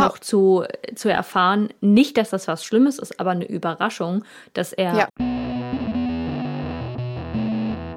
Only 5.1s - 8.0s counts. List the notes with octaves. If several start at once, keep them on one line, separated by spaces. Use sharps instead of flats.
C2 B3
B2
B2
E2 C4
B3
A3
E2 B3
E2
D3
D3
E2
B2
B2
E2
B2 A3
B2
E2